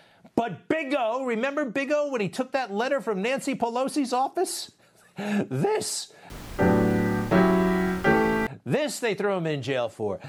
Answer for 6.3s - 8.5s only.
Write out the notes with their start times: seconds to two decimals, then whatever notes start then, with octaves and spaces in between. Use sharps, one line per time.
6.59 A2 F#3 B3 D4 G4
7.31 F#3 C#4 E4 G4
8.04 E3 A3 C#4 G4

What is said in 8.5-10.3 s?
this they threw him in jail for.